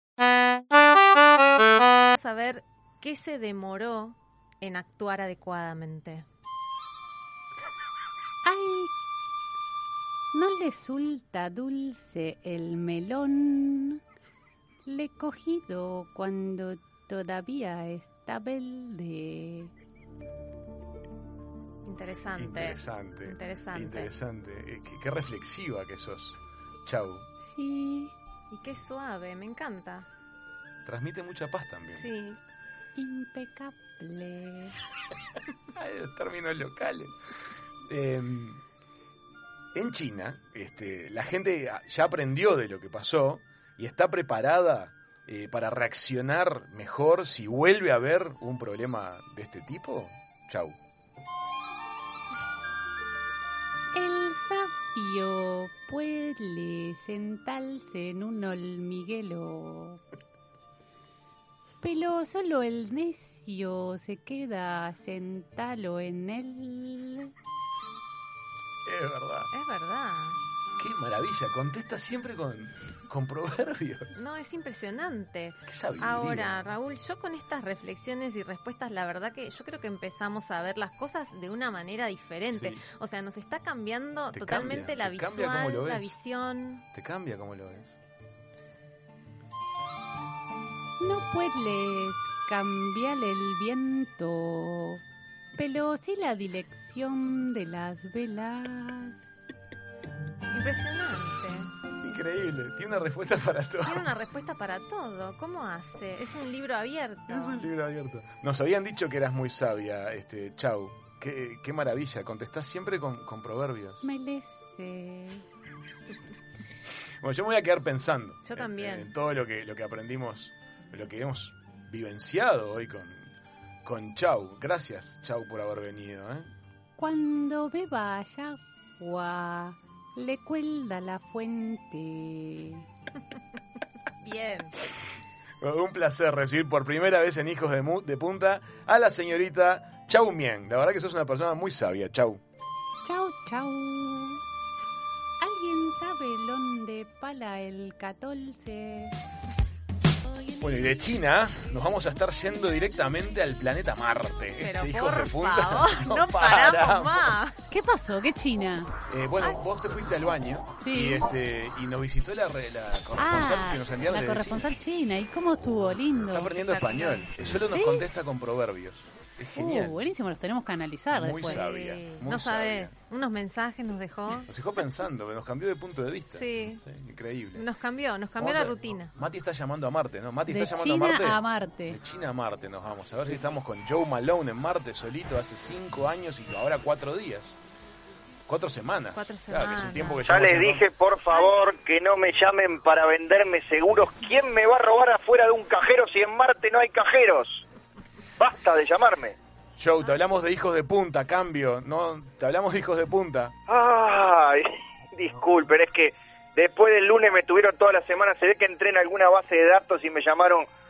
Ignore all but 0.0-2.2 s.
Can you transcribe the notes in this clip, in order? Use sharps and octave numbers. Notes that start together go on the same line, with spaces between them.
B3
D4
G4
D4
C#4
A3
B3